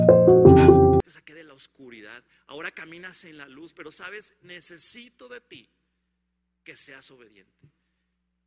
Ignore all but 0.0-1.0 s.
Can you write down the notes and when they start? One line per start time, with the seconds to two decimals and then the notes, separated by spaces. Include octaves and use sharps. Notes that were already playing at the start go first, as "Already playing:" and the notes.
Already playing: A#2 F3 D#5
0.09 C5
0.27 F#4
0.44 F2 C#3 E3 G4
0.68 G4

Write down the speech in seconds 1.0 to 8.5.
te saqué de la oscuridad. Ahora caminas en la luz, pero sabes, necesito de ti que seas obediente.